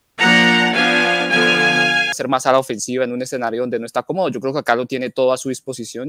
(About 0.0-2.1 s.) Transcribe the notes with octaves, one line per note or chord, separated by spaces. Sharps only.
F3 A#3 D4 F#5 A#5
F3 B3 D4 F5 G#5
D3 F3 B3 F5 G#5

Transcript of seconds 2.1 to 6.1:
ser más a la ofensiva en un escenario donde no está cómodo. Yo creo que acá lo tiene todo a su disposición